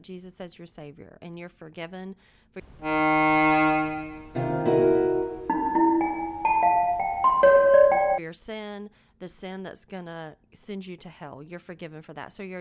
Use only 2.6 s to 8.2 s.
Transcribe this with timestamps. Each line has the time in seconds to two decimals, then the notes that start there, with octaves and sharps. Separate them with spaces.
2.81 D#3
4.35 C3 D#3 F4
4.65 E4 F#4 A#4 D#5
5.50 D#4
5.75 E4
6.01 G#5
6.45 A5
6.63 F5
7.00 G5
7.24 C6
7.43 C#5
7.74 D5
7.92 G5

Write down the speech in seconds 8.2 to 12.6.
your sin, the sin that's going to send you to hell. You're forgiven for that. So your